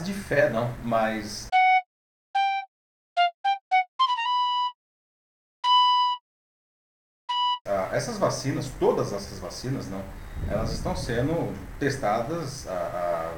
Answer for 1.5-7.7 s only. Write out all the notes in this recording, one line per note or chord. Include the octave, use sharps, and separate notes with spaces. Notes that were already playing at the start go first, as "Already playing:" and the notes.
F#5
G5
F5
G5
F#5
C6
B5
A#5
B5
B5
B5